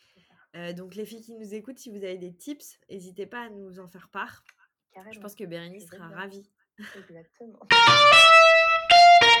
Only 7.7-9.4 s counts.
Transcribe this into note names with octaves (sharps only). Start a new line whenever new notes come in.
A#4
D5
E5
F5
A#4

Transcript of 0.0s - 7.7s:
Euh, donc les filles qui nous écoutent, si vous avez des tips, n'hésitez pas à nous en faire part. Je pense que Bérénice sera ravie. Exactement.